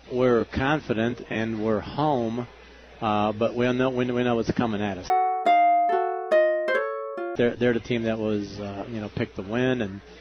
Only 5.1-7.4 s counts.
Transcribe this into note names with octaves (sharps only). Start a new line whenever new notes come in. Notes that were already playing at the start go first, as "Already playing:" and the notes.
Already playing: F#4 A4 F#5
D#4 F5
F#4 A4
F4 D#5
C5
A4 C#5
F4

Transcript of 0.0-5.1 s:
We're confident and we're home, uh, but we know we, we know what's coming at us.